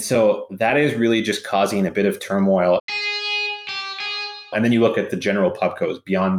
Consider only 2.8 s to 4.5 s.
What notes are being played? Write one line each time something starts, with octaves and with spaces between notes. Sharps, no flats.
G#4
G4
G#4